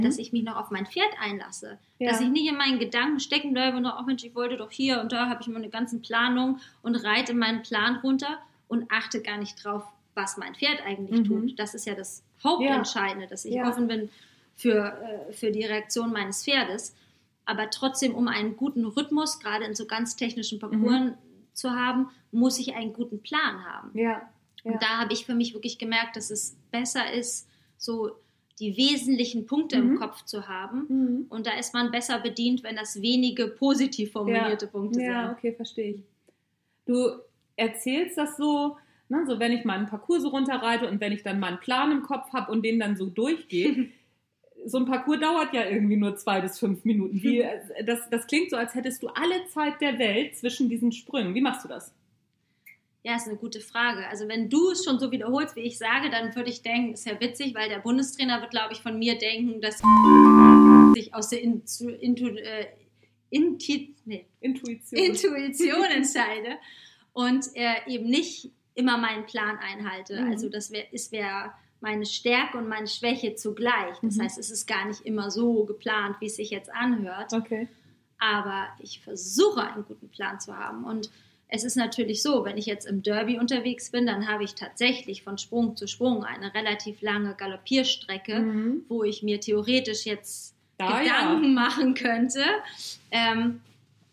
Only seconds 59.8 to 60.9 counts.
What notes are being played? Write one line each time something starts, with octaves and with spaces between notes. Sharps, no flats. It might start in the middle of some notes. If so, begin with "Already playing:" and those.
A3 C6
B5
D4 F#4
A3 D6
D4 F#4
A3